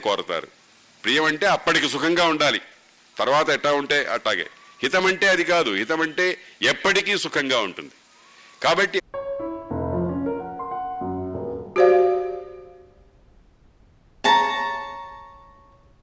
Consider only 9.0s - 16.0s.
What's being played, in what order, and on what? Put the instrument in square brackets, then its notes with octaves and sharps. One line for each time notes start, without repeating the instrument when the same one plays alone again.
[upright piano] C#5
E4
F1
F3
C#4
A#4
F#5
C6
F#5
F#2
D#1
[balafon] F#4 G4 C5 D5 F5
[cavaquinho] C#5 A5 A#5